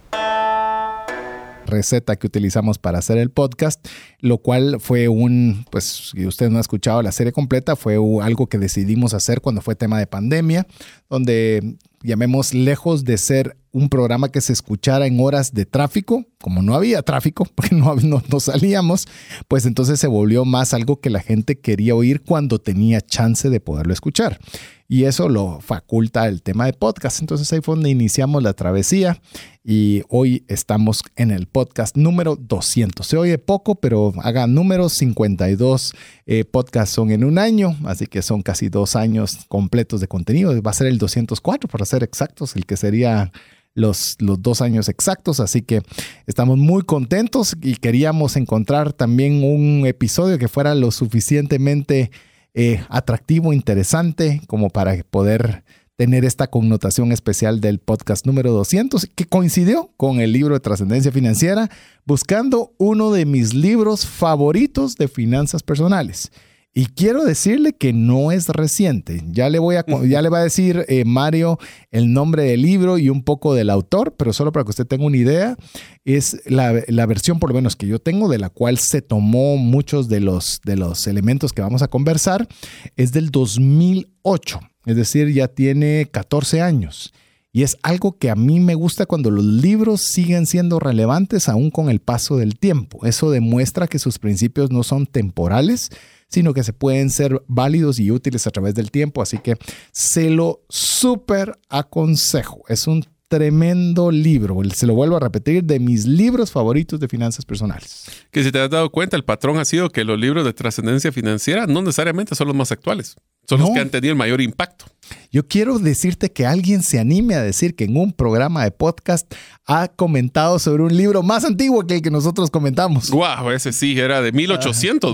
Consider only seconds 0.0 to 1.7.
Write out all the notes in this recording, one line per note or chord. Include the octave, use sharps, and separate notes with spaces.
A3
B2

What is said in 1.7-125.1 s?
receta que utilizamos para hacer el podcast, lo cual fue un, pues si usted no ha escuchado la serie completa, fue algo que decidimos hacer cuando fue tema de pandemia, donde llamemos lejos de ser un programa que se escuchara en horas de tráfico, como no había tráfico, porque no, no, salíamos, pues entonces se volvió más algo que la gente quería oír cuando tenía chance de poderlo escuchar. Y eso lo faculta el tema de podcast. Entonces ahí fue donde iniciamos la travesía y hoy estamos en el podcast número 200. Se oye poco, pero haga números, 52 eh, podcasts son en un año, así que son casi dos años completos de contenido. Va a ser el 204 para ser exactos, el que sería los, los dos años exactos, así que estamos muy contentos y queríamos encontrar también un episodio que fuera lo suficientemente eh, atractivo, interesante, como para poder tener esta connotación especial del podcast número 200, que coincidió con el libro de trascendencia financiera, buscando uno de mis libros favoritos de finanzas personales. Y quiero decirle que no es reciente. Ya le voy a, ya le va a decir eh, Mario el nombre del libro y un poco del autor, pero solo para que usted tenga una idea, es la, la, versión por lo menos que yo tengo, de la cual se tomó muchos de los, de los elementos que vamos a conversar, es del 2008, es decir, ya tiene 14 años. Y es algo que a mí me gusta cuando los libros siguen siendo relevantes aún con el paso del tiempo. Eso demuestra que sus principios no son temporales, sino que se pueden ser válidos y útiles a través del tiempo. Así que se lo súper aconsejo. Es un tremendo libro, se lo vuelvo a repetir, de mis libros favoritos de finanzas personales. Que si te has dado cuenta, el patrón ha sido que los libros de trascendencia financiera no necesariamente son los más actuales, son los que han tenido el mayor impacto. Yo quiero decirte que alguien se anime a decir que en un programa de podcast ha comentado sobre un libro más antiguo que el que nosotros comentamos. Wow, ese sí era de 1800,